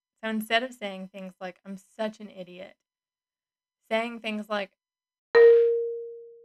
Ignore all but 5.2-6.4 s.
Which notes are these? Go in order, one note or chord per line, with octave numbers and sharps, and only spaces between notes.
A#4